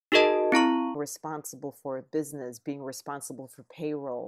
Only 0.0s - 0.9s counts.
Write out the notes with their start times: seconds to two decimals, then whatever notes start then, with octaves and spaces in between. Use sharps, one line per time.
0.12 D#4 F#4 G#4 A#4 D#5 A5
0.52 C4 E4 A#5 C#6